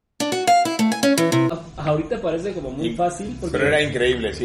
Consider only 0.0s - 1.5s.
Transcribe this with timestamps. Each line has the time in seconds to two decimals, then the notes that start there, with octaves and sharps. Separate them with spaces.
0.20 D4
0.32 F#4
0.47 F5
0.65 E4
0.79 A3
0.92 G#5
1.03 C#4
1.18 E3
1.32 C3